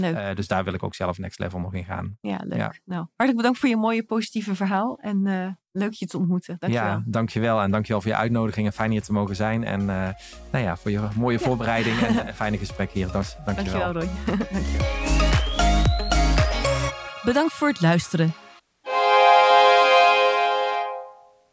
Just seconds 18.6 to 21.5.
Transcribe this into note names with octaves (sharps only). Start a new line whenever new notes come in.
G#4 C5 D#5 F5 G5 G#5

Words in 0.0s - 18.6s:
dus daar wil ik ook zelf Next Level nog in gaan. Ja, leuk. Ja. Nou, hartelijk bedankt voor je mooie positieve verhaal. En leuk je te ontmoeten. Dankjewel. Ja, dankjewel. En dankjewel voor je uitnodiging en fijn hier te mogen zijn. En uh, nou ja, voor je mooie ja. voorbereiding en fijne gesprek hier. Dus, dankjewel. Dankjewel, Roy. dankjewel. Bedankt voor het luisteren.